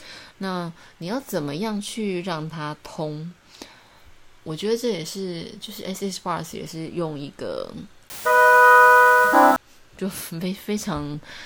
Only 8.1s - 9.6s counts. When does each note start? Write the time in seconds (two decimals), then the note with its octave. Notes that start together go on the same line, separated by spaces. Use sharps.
8.26 B4 D#5
9.32 C4 D4 E4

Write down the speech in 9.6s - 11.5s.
就非非常